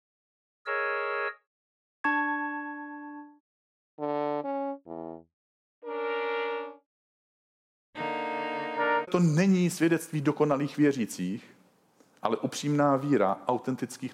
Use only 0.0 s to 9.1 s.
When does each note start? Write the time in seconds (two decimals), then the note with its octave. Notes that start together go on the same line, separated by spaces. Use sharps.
0.66 G#4 A#4 C#5 D#5 E6
2.04 D4 A5 C#6 G#6
3.99 D3
4.44 C#4
4.87 E2
5.83 C#4 D4 A#4
7.96 D3 A#3 D#4
8.76 D4 A#4 A#5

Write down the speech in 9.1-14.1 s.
to není svědectví dokonalých věřících, ale upřímná víra autentických